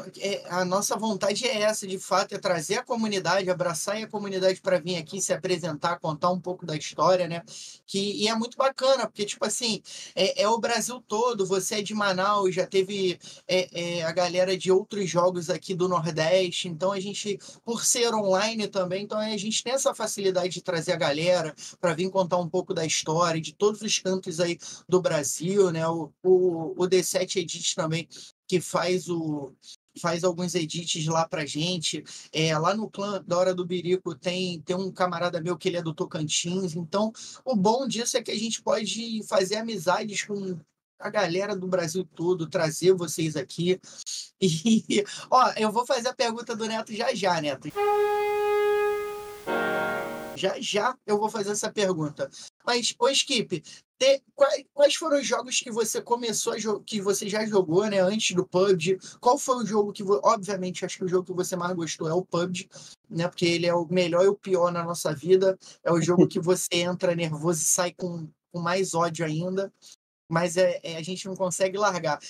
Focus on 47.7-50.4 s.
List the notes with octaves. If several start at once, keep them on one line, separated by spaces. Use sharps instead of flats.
G#4
A#2 D#3 F#3 G#3 A#3 C#5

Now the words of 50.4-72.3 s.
Já já eu vou fazer essa pergunta. Mas, ô Skip, te- quais, quais foram os jogos que você começou a que você já jogou, né, antes do PUBG? Qual foi o jogo que, obviamente, acho que o jogo que você mais gostou é o PUBG, né, porque ele é o melhor e o pior na nossa vida. É o jogo que você entra nervoso e sai com, com mais ódio ainda. Mas é, é, a gente não consegue largar.